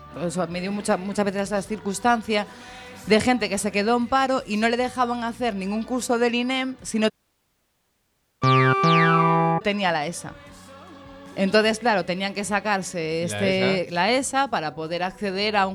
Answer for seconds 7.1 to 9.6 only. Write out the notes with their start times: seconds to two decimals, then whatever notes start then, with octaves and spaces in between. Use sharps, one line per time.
8.43 C3 G4 D6
8.83 E3